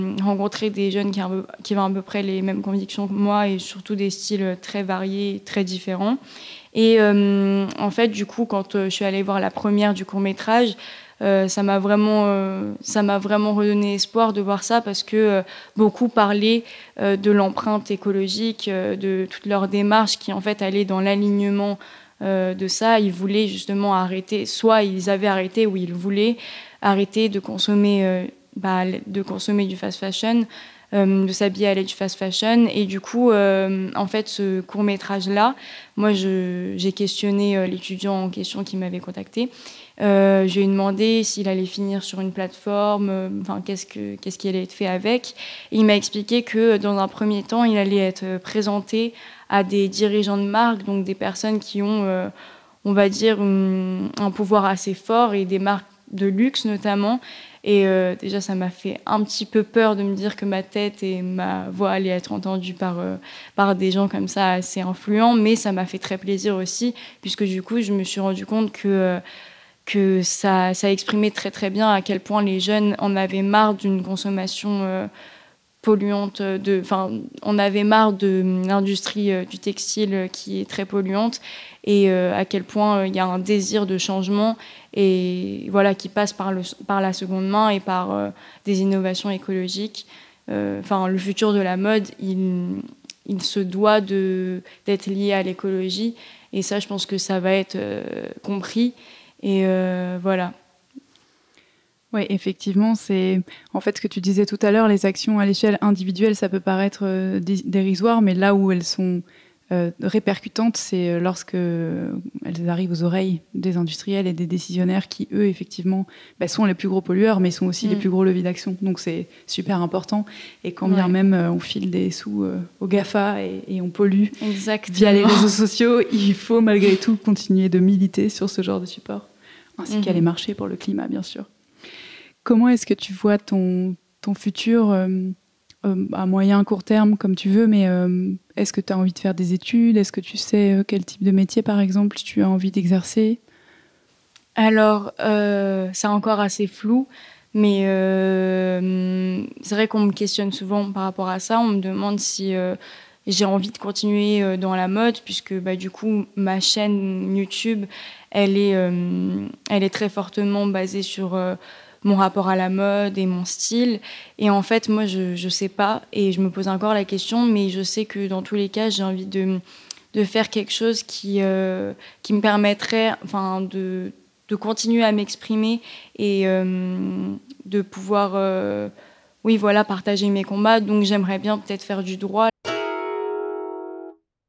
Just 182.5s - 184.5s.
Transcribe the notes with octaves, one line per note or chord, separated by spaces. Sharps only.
E4 F#4 G#4 A#4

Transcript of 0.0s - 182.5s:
rencontrer des jeunes qui, qui avaient à peu près les mêmes convictions que moi et surtout des styles très variés, très différents. Et en fait, du coup, quand je suis allée voir la première du court métrage, euh, ça m'a vraiment, euh, vraiment redonné espoir de voir ça parce que euh, beaucoup parlaient de l'empreinte écologique, de toute leur démarche qui en fait allait dans l'alignement de ça. Ils voulaient justement arrêter, soit ils avaient arrêté ou ils voulaient arrêter de consommer, bah, de consommer du fast fashion. de s'habiller à l'aide du fast fashion. Et du coup, en fait, ce court métrage-là, moi, j'ai questionné l'étudiant en question qui m'avait contacté. Euh, je lui ai demandé s'il allait finir sur une plateforme, euh, enfin, qu'est-ce, que, qui allait être fait avec. il m'a expliqué que dans un premier temps, il allait être présenté à des dirigeants de marque, donc des personnes qui ont, euh, on va dire, un pouvoir assez fort et des marques de luxe notamment. Et déjà, ça m'a fait un petit peu peur de me dire que ma tête et ma voix allaient être entendues par, par des gens comme ça assez influents, mais ça m'a fait très plaisir aussi, puisque du coup, je me suis rendu compte que que ça, ça exprimait très très bien à quel point les jeunes en avaient marre d'une consommation euh, polluante, de, enfin, on avait marre de l'industrie euh, du textile qui est très polluante et euh, à quel point il y a un désir de changement et voilà qui passe par, le, par la seconde main et par des innovations écologiques. Enfin, le futur de la mode, il se doit d'être lié à l'écologie et ça, je pense que ça va être compris. Et euh, voilà. Oui, effectivement, c'est en fait ce que tu disais tout à l'heure, les actions à l'échelle individuelle, ça peut paraître euh, dérisoire, mais là où elles sont euh, répercutantes, c'est lorsque elles arrivent aux oreilles des industriels et des décisionnaires qui, eux, effectivement, bah, sont les plus gros pollueurs, mais sont aussi les mm. plus gros leviers d'action. Donc c'est super important. Et quand bien même on file des sous au GAFA et, on pollue via les réseaux sociaux, il faut malgré tout continuer de militer sur ce genre de support ainsi qu'à les mhm. marchés pour le climat, bien sûr. Comment est-ce que tu vois ton ton futur à moyen, court terme, comme tu veux, mais est-ce que tu as envie de faire des études? Est-ce que tu sais quel type de métier, par exemple, tu as envie d'exercer? Alors, c'est encore assez flou. Mais c'est vrai qu'on me questionne souvent par rapport à ça. On me demande si j'ai envie de continuer euh, dans la mode puisque bah, du coup ma chaîne YouTube elle est, euh, très fortement basée sur euh, mon rapport à la mode et mon style. Et en fait moi je ne sais pas et je me pose encore la question mais je sais que dans tous les cas j'ai envie de, de faire quelque chose qui, qui me permettrait enfin de, de continuer à m'exprimer et de pouvoir oui, voilà, partager mes combats. Donc j'aimerais bien peut-être faire du droit.